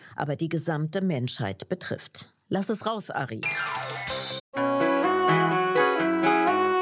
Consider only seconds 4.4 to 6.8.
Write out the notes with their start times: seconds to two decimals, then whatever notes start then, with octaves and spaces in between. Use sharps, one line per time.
4.56 B2 C#4
4.80 F#3 E4 B4
5.04 G#2 F#4
5.28 E3 G#3 E4
5.51 F#3 F#4
5.75 C#4 G#4 B4
5.99 F#2 E4
6.23 F#3 C#4 G#4
6.47 G#2 F#4